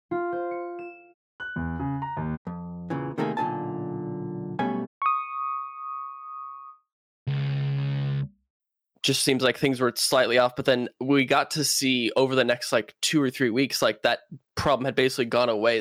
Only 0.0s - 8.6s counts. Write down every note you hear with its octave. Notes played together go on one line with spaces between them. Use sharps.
F4
C5
C#7
E7
F#6
E2
C#3
A#5
D#2
F2
E2 A#2 C#3 E3
C3 D#3 A3 A#3 D#4 G#4
B1 A#2 D3 E4 G#5 A5
B1 B2 G3 A3 C#4 G#5
C#6 D#6
C#2